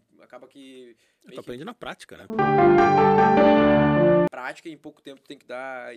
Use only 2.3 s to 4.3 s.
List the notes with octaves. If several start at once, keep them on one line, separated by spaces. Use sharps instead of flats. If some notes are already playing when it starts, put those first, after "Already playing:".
Already playing: A3
D3 G4 G5
G2 F4 F5
D3 G4 G5
G2 A4 A5
A3 G4 G5
A3 D4 D5
D2
D3
F3